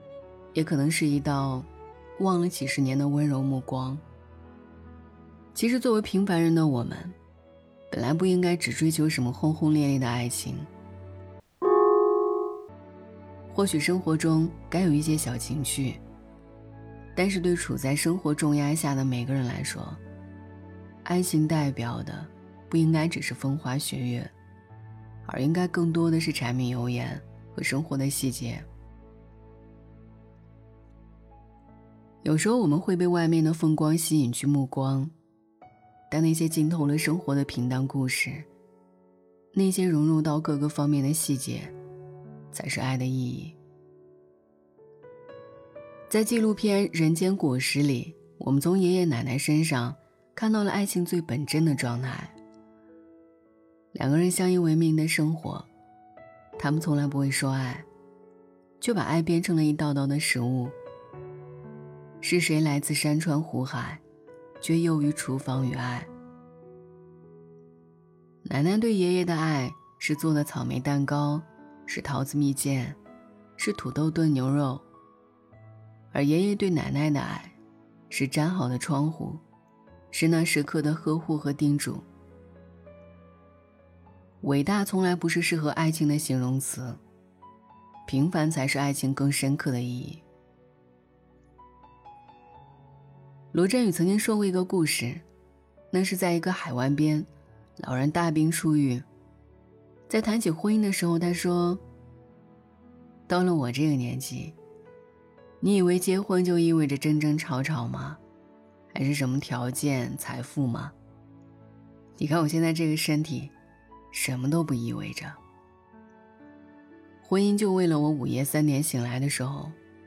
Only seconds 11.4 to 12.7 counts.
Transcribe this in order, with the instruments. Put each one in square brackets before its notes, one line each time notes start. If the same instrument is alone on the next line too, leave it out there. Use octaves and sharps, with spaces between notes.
[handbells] F4 F#4 G#4